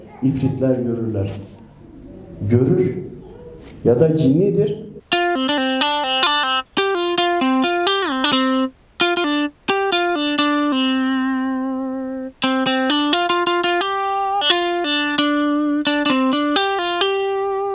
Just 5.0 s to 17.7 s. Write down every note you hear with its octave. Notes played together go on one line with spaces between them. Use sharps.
F4
C4
D4
C4
D4
C4
F4
D4
C4
G4
F4
F4
C4
F4
G4
C4
D4
C4
F4
F4
D4
G4
F4
D4
D4
C4
C4
C4
D4
F4
F4
F4
F4
G4
D4
F4
D4
D4
D4
D4
C4
D4
G4
F4
G4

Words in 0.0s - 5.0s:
ifritler görürler. Görür ya da cinnidir,